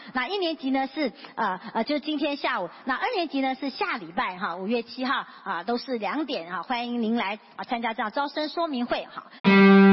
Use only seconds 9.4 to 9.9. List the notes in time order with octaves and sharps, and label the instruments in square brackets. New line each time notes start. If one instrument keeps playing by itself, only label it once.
[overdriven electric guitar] G3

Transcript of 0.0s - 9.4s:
那一年级呢是呃呃，就是今天下午。那二年级呢是下礼拜哈，五月七号啊，都是两点啊，欢迎您来啊参加这样招生说明会哈。